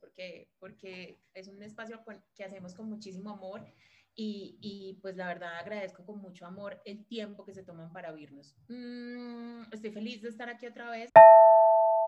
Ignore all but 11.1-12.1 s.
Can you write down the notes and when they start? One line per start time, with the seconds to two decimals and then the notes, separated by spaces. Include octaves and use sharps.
11.16 E5 A5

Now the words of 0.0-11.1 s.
porque, porque es un espacio que hacemos con muchísimo amor y, y, pues la verdad agradezco con mucho amor el tiempo que se toman para oírnos. Mm, estoy feliz de estar aquí otra vez,